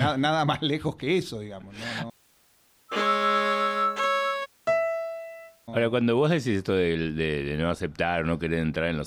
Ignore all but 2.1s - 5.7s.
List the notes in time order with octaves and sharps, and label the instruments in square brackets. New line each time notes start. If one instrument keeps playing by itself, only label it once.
[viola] G#3 C#5 [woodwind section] E6
[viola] C#5
[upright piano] E5